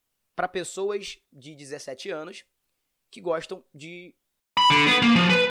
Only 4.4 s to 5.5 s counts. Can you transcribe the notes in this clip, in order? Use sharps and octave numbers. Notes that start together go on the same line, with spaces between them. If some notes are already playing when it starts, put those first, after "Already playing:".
B5
D3
B3
A#3
F3
B4